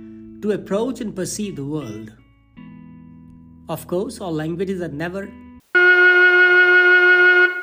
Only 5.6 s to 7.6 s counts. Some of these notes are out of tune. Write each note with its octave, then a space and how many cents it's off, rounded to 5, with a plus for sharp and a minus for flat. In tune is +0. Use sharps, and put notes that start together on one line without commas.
F#4 -45